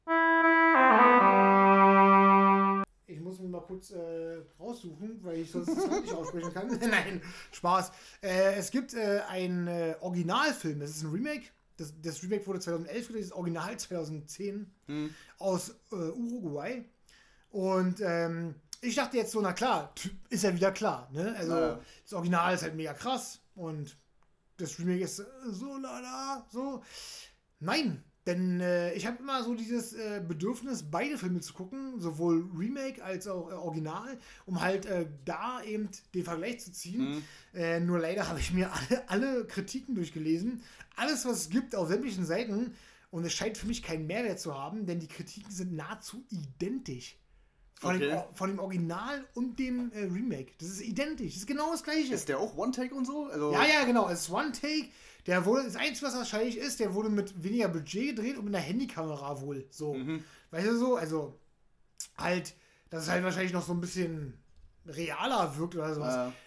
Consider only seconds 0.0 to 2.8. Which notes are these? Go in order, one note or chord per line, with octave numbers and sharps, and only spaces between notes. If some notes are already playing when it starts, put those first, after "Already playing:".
E4
E4
C4
A3
B3
G3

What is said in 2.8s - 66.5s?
ich muss mir mal kurz äh, raussuchen, weil ich sonst das nicht aussprechen kann. Nein, Spaß. Äh, es gibt äh, einen äh, Originalfilm, das ist ein Remake. Das, das Remake wurde 2011 gedreht, das Original 2010 aus äh, Uruguay. Und ähm, ich dachte jetzt so, na klar, ist ja wieder klar. Ne? Also Ja. das Original ist halt mega krass und das Remake ist äh, so lala, so. Nein, denn äh, ich habe immer so dieses äh, Bedürfnis, beide Filme zu gucken, sowohl Remake als auch äh, Original, um halt äh, da eben den Vergleich zu ziehen. Äh, nur leider habe ich mir alle, alle Kritiken durchgelesen, alles, was es gibt auf sämtlichen Seiten. Und es scheint für mich keinen Mehrwert zu haben, denn die Kritiken sind nahezu identisch. Von, dem, Okay. Or- von dem Original und dem äh, Remake. Das ist identisch. Das ist genau das gleiche. ist der auch One-Take und so? Also, Ja, ja, genau. Es ist One Take. Der wurde, das Einzige, was wahrscheinlich ist, der wurde mit weniger Budget gedreht und mit einer Handykamera wohl. So. Weißt du so? Also, halt, dass es halt wahrscheinlich noch so ein bisschen realer wirkt oder sowas. Ja.